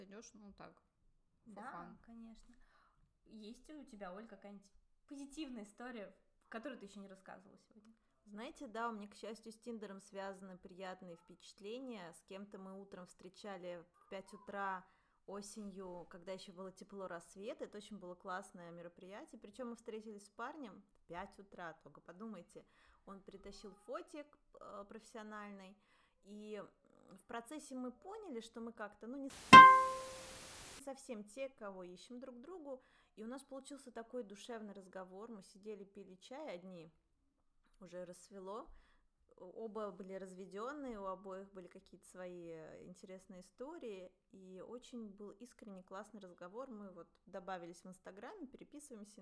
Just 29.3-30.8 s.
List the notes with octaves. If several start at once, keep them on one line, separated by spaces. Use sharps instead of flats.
C5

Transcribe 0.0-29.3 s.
идешь, ну, так, Да, конечно. Есть у тебя, Оль, какая-нибудь позитивная история, которую ты еще не рассказывала сегодня? Знаете, да, у меня, к счастью, с Тиндером связаны приятные впечатления. С кем-то мы утром встречали в 5 утра осенью, когда еще было тепло рассвет. Это очень было классное мероприятие. Причем мы встретились с парнем в 5 утра, только подумайте. Он притащил фотик э, профессиональный. И в процессе мы поняли, что мы как-то, ну, не